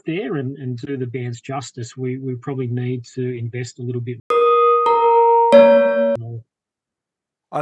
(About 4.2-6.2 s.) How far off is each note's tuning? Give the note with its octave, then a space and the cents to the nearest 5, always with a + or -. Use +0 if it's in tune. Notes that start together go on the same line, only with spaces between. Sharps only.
A#4 +25 D#6 +0
A#4 +0 A#5 +0
A#3 +0 C#5 +25 A#5 +10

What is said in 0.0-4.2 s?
there and, and do the bands justice, we we probably need to invest a little bit